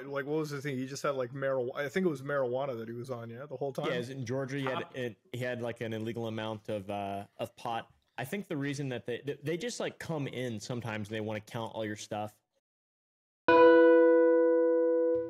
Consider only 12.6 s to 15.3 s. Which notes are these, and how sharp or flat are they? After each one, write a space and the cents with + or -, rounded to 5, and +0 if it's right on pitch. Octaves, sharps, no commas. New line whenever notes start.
E4 +25 B4 +0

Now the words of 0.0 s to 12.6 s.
Like what was the thing? He just had like marijuana. I think it was marijuana that he was on. Yeah, the whole time. Yeah, as in Georgia, he had it, he had like an illegal amount of uh, of pot. I think the reason that they they- they just like come in sometimes and they want to count all your stuff.